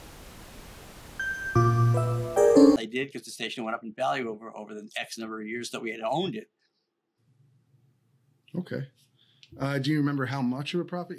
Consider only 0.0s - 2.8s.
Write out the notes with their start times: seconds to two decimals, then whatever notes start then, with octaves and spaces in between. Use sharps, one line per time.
1.20 G6
1.55 A#2 F4 D6
1.94 B4 E5
2.36 G#4 A#4 D5 G5
2.55 C#4 D4 A4 C5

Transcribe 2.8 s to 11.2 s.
I did because the station went up in value over over the X number of years that we had owned it. Okay. Uh, do you remember how much of a profit